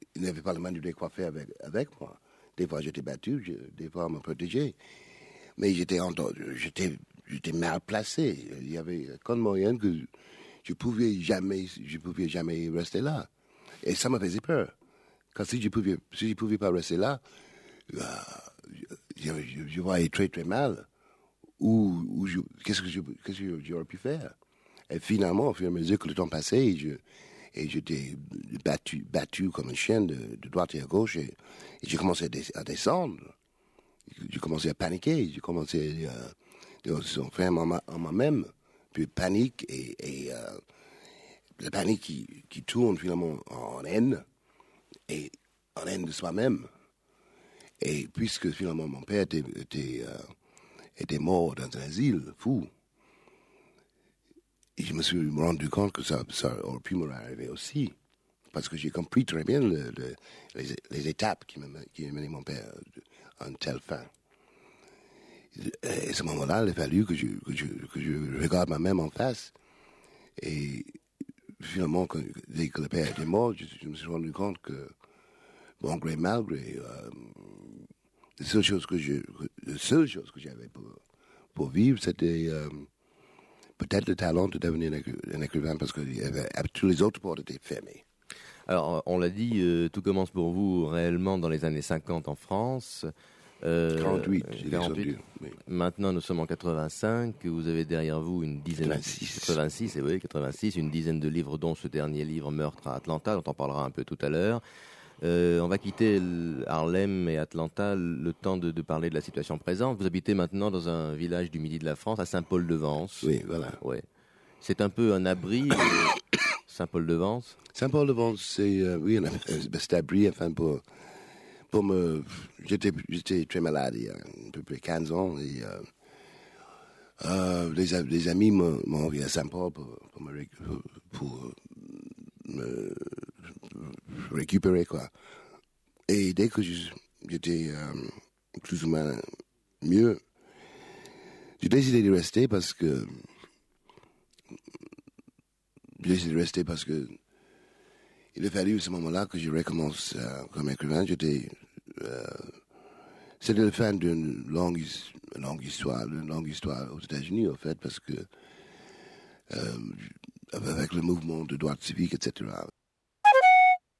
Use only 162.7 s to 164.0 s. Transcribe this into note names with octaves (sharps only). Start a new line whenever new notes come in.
G#5
C5
F#5